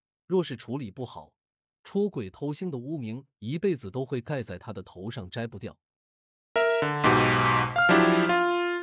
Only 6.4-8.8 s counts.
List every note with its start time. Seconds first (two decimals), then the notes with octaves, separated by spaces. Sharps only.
6.56 A#4 E5
6.82 D3
7.03 B1 G#2 B2 G4
7.76 F5 F6
7.89 F3 F#3 D4 E4 G4
8.29 F4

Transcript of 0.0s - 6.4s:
若是处理不好，出轨偷腥的污名一辈子都会盖在她的头上，摘不掉。